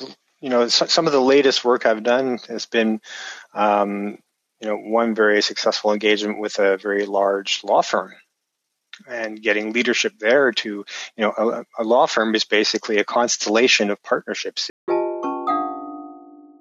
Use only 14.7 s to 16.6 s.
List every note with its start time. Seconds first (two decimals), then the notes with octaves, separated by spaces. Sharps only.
14.88 F4 G4 B4 D#5 G#5 A5
15.23 C#4 B4 A5 C#6
15.47 D4 F5 F#5 D#6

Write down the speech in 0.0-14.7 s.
you know, some of the latest work I've done has been, um, you know, one very successful engagement with a very large law firm and getting leadership there to, you know, a, a, law firm is basically a constellation of partnerships.